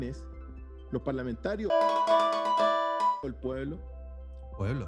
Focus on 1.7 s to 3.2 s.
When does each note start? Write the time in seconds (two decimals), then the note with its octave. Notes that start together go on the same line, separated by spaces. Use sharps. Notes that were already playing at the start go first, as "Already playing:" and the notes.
Already playing: E4 B4 D5
1.81 B5
1.89 C#6
1.96 B5
2.07 E4 B4 D5 C#6
2.20 D6
2.32 C#6
2.45 B5
2.57 E4 B4 D5
3.00 B5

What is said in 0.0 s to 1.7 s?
es? ¿Los parlamentarios